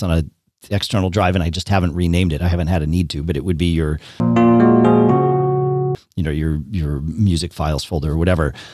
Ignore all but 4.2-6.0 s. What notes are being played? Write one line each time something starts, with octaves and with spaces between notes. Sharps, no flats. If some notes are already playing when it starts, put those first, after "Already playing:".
Already playing: A#2 F3
A#2 F4
G#3 F#4
F3 G#4
C#3 F#4